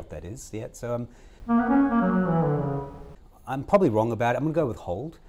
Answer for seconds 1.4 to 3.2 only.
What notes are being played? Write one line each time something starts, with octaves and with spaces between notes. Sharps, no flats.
A#3
B3
C#4
A#3
F#3
F#3
E3
D3
C#3